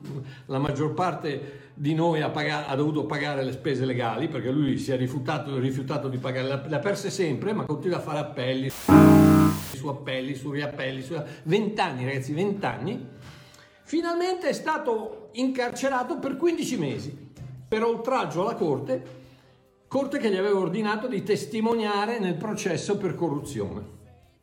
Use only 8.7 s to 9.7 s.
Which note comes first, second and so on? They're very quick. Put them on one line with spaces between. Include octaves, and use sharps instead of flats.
F#2 D#3 G#3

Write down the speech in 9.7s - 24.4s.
su appelli, su riappelli, su... 20 anni ragazzi, 20 anni. Finalmente è stato incarcerato per 15 mesi per oltraggio alla corte, corte che gli aveva ordinato di testimoniare nel processo per corruzione